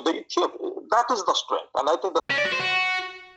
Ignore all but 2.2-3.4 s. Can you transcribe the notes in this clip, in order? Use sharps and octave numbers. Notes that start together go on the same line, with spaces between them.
C#4
D5
F#4
C5
F#4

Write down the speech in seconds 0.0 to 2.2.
the Ethiopia, that is the strength, and I think the